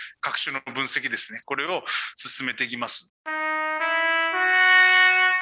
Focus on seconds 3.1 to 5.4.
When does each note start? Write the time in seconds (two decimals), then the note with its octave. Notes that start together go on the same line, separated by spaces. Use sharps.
3.27 D#4
3.80 E4
4.34 F#4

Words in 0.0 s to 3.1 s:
各種の分析ですね、これを進めていきます。